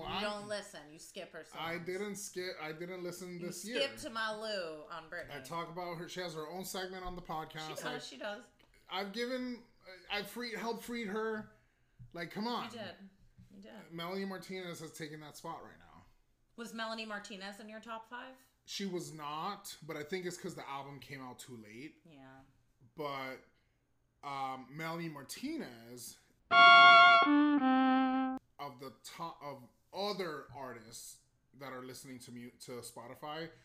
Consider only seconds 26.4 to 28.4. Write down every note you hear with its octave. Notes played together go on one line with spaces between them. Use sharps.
F5 C#6
D4
C4